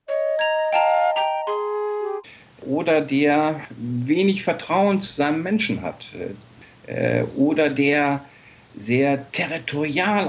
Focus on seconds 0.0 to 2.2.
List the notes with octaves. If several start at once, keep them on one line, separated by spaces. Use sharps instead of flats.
C#5 D#5
A#5 G#6 F7
F5 G5 A5 A#5
G5 A#5
G#4 C6
G4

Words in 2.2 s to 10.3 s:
oder der wenig Vertrauen zu seinem Menschen hat äh, oder der sehr territorial